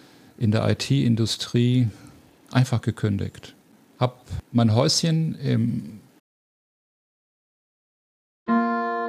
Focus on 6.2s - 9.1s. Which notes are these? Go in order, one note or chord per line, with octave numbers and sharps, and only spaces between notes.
A#3 F4